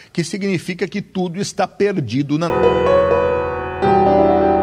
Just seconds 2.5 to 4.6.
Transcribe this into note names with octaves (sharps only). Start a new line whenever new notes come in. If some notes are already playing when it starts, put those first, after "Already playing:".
Already playing: F#1 E2 B2 B4
B4
C#5
B4
E1 E2 B2 G3 G4
D4
E4
F#4
G4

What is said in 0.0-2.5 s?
que significa que tudo está perdido na